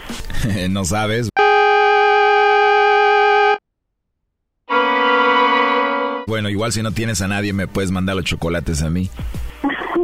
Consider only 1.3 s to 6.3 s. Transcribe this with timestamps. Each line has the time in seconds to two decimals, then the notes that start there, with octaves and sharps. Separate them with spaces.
1.37 G#4 G5
4.71 A#3 B3 C#4 B4 B5